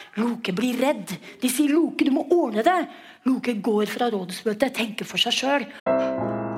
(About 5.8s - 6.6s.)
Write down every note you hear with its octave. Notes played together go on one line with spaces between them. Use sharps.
C2 C5 E5
A#2 G#3 E4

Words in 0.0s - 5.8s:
Loke blir redd. De sier 'Loke, du må ordne det'. Loke går fra rådsmøtet, tenker for seg sjøl.